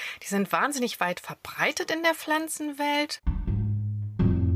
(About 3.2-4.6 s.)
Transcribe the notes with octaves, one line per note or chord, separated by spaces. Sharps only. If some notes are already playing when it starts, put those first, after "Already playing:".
D4
G#2
F2 A2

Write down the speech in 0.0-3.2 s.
Die sind wahnsinnig weit verbreitet in der Pflanzenwelt.